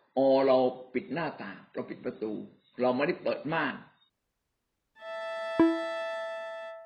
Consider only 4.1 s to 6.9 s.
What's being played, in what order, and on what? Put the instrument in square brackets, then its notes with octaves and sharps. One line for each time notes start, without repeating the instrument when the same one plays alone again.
[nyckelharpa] E5 A5
[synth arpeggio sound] E4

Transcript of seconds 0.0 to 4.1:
อ๋อเราปิดหน้าต่าง เราปิดประตูเราไม่ได้เปิดม่าน